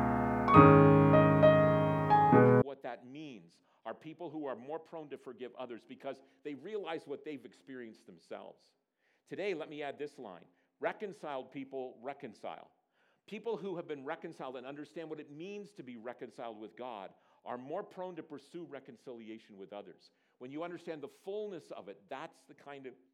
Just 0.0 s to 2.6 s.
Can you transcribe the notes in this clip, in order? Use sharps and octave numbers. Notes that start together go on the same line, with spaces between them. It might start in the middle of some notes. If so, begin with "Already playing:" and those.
Already playing: C#2 B2
C#6
G#2 D#3 G#3 C#4 D#6
D#5
D#5
G#5
B2 G#3 B3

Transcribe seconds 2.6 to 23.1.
what that means are people who are more prone to forgive others because they realize what they've experienced themselves. Today, let me add this line reconciled people reconcile. People who have been reconciled and understand what it means to be reconciled with God are more prone to pursue reconciliation with others. When you understand the fullness of it, that's the kind of